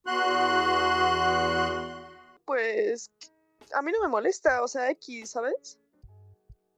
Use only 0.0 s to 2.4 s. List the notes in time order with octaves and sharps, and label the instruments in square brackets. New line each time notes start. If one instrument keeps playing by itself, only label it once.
[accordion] E2 F#4 C6 F#6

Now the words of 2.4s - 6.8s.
pues, a mí no me molesta, o sea, X, ¿sabes?